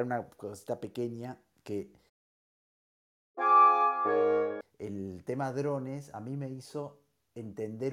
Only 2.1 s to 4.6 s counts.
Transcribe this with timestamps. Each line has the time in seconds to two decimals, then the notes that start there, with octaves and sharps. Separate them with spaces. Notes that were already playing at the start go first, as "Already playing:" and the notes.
3.38 C4 F4 G#4 F5 G#5 D6
4.05 G#2 A#4 C#5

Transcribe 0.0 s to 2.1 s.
una cosita pequeña que